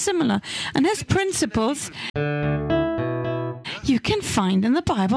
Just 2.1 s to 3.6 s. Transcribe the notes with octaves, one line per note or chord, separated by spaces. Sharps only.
D3
D2
E4
B2
E4